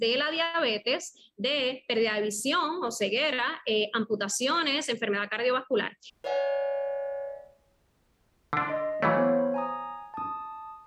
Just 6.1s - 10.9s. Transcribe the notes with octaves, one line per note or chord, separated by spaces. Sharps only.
B4 C#5 D5 E5 F#5 G#5
D3 D4 C6
D#5
E3 F#3 A3 C#5 F5 B5
B3 C5 C#5
G#5 A#5 D#6
A5 D#6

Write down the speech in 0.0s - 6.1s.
de la diabetes, de pérdida de visión o ceguera, eh, amputaciones, enfermedad cardiovascular.